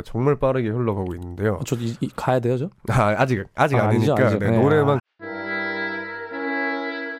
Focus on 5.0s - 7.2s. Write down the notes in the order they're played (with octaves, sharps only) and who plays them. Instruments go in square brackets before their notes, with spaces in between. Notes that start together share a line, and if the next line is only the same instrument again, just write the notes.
[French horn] G2 [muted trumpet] E4 [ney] A#4
[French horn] C#4 [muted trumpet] E4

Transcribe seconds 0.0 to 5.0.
정말 빠르게 흘러가고 있는데요. 저 이, 이- 가야 돼요, 저? 아, 아직, 아직 아, 아니죠, 아니니까 아니죠. 네, 네. 노래만